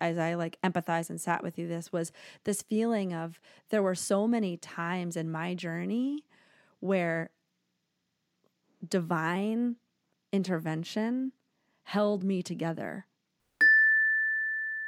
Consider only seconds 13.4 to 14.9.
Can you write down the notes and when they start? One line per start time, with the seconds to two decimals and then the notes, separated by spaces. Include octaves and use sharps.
13.61 A6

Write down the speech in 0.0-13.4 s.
as I like empathized and sat with you this was this feeling of there were so many times in my journey where divine intervention held me together